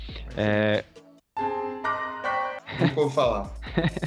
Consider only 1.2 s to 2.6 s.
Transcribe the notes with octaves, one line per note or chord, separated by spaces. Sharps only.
C4 G#4 A5
D#5 A#5 C6 D6 F#6 A#6
C5 D5 G5 C#6 F#6 B6